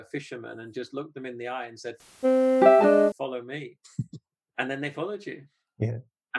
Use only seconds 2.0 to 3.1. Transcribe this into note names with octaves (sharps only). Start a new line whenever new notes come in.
C4
G4 E5
G#3 D4 D#5 A5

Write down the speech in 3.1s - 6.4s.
"Follow me," and then they followed you. Yeah. I